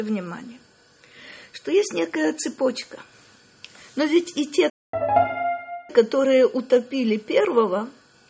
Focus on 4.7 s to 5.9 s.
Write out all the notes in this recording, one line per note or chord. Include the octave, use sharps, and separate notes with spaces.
E5
D5
G#5
F5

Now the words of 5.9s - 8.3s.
которые утопили первого,